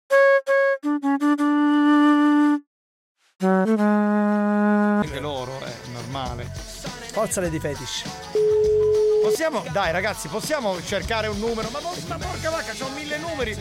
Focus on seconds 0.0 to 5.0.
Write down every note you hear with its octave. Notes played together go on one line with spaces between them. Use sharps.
C#5
C#5
D4
C#4
D4
D4
F#3
A3
G#3